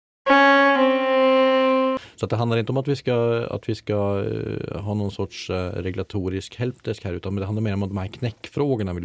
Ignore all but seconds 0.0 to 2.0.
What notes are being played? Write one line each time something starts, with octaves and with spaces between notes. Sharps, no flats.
C#4
C4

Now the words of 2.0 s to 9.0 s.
så att det handlar inte om att vi ska, att vi ska eh, ha någon sorts eh, regulatorisk helpdesk här utan det handlar mer om att de här knäckfrågorna vill